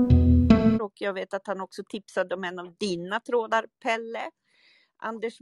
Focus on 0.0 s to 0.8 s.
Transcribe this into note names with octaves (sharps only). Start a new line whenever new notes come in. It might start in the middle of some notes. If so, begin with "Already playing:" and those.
Already playing: B3
E2 B2
A3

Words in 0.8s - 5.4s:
och jag vet att han också tipsade om en av dina trådar, Pelle. Anders